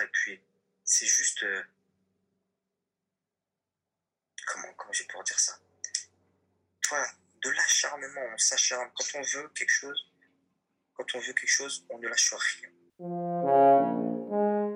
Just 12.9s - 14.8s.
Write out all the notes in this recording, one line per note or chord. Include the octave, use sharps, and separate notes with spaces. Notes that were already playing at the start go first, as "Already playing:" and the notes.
F3
C#3
A#1
G#3